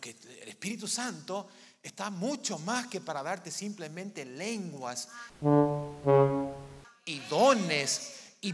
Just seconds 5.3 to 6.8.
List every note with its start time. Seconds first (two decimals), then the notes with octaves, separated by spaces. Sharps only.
5.44 D3
6.05 C#3